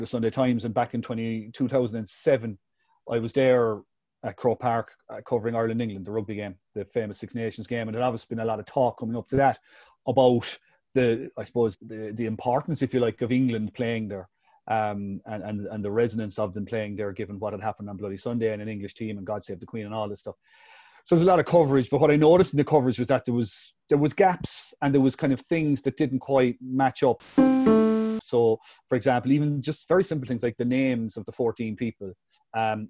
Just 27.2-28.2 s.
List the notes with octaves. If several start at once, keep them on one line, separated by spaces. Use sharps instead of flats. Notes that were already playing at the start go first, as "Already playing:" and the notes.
C4
A3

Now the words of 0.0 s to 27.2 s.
the Sunday Times, and back in 20, 2007, I was there at Croke Park uh, covering Ireland England, the rugby game, the famous Six Nations game, and there's obviously been a lot of talk coming up to that about the I suppose the the importance, if you like, of England playing there. Um, and, and, and the resonance of them playing there, given what had happened on Bloody Sunday and an English team and God Save the Queen and all this stuff. So there's a lot of coverage, but what I noticed in the coverage was that there was there was gaps and there was kind of things that didn't quite match up.